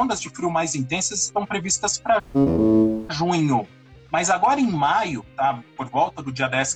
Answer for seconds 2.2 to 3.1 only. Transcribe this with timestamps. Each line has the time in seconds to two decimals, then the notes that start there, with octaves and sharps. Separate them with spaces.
2.35 C#3
2.46 E2
2.58 A2